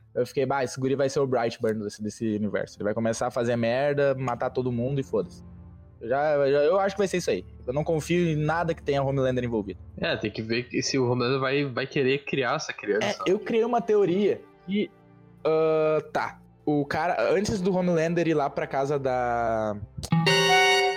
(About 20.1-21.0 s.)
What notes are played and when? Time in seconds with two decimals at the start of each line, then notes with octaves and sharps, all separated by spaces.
20.12 E3
20.27 G4 C5 C#5 A#5 F#6
20.49 F#5